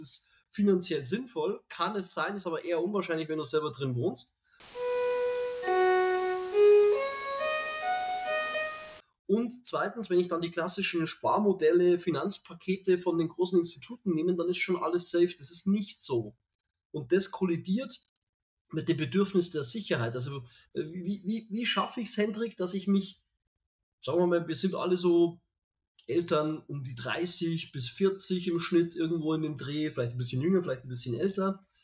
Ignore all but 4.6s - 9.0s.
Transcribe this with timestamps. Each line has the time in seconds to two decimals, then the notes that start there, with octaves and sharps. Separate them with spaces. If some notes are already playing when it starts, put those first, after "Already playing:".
4.77 B4
5.64 F#4
6.53 G#4
6.95 C#5
7.40 D#5
7.83 F#5
8.26 D#5